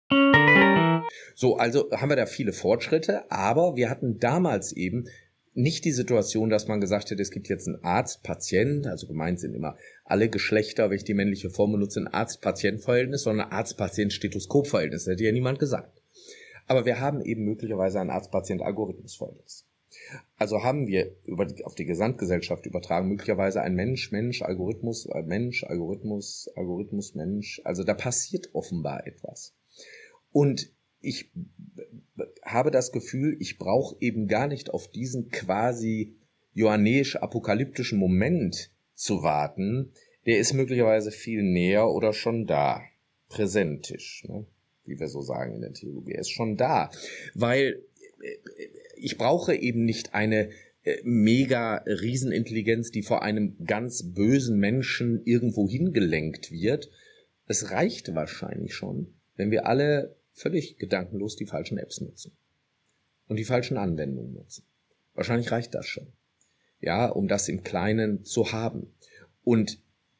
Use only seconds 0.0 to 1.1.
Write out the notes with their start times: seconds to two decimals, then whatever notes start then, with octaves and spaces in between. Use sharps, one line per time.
0.12 C#4
0.34 D3 A#4
0.48 B4
0.55 G3 C#4
0.61 A#4
0.76 E3